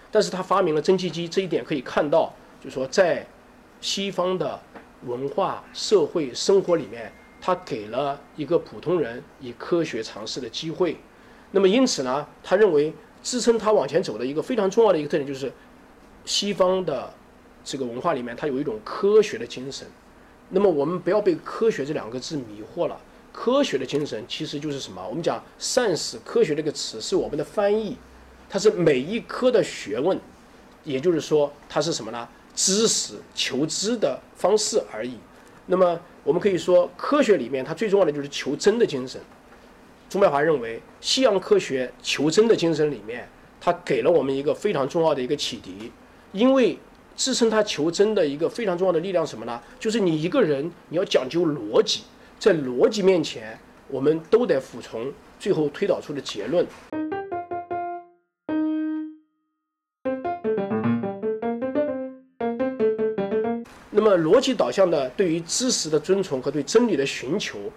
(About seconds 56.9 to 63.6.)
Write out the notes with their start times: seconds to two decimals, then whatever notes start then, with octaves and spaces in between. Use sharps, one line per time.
56.92 D#4
57.12 G4
57.32 F4
57.51 F4
57.71 F4
58.49 D#4
60.05 C4
60.25 F4
60.44 A3
60.57 G3
60.70 A2
60.83 A#2
61.03 G3
61.23 A3
61.42 A#3
61.62 C4
61.75 D4
61.88 C4
62.40 A#3
62.60 C4
62.80 A3
62.99 A3
63.18 G3
63.31 A3
63.44 A#3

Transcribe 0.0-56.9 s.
但是他发明了蒸汽机，这一点可以看到，就是说，在西方的文化、社会生活里面，他给了一个普通人以科学尝试的机会。那么，因此呢，他认为支撑他往前走的一个非常重要的一个特点，就是西方的这个文化里面，它有一种科学的精神。那么我们不要被“科学”这两个字迷惑了。科学的精神其实就是什么？我们讲“善使科学”这个词是我们的翻译，它是每一科的学问，也就是说它是什么呢？知识求知的方式而已。那么我们可以说，科学里面它最重要的就是求真的精神。钟白华认为，西洋科学求真的精神里面，它给了我们一个非常重要的一个启迪，因为。支撑它求真的一个非常重要的力量什么呢？就是你一个人，你要讲究逻辑，在逻辑面前，我们都得服从最后推导出的结论。